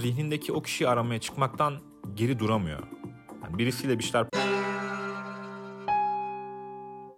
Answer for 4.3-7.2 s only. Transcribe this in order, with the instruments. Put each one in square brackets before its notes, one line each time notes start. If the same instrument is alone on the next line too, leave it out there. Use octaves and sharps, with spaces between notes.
[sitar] C3 G3 B4
[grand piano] G#5